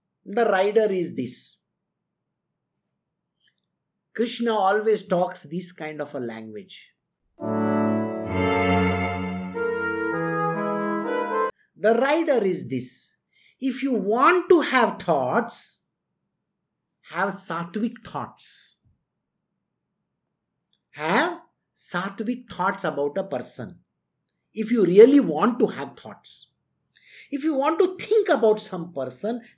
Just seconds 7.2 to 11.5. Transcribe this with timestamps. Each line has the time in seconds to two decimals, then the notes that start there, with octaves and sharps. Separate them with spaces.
7.41 A2 F#3 D4 E4
8.27 F#2 A4 F5
9.55 A3 E4 A#4
10.13 E3 G#4
10.54 G#3 E4
11.04 G3 A#3 D4 D#4 A#4 B4
11.31 A4 C5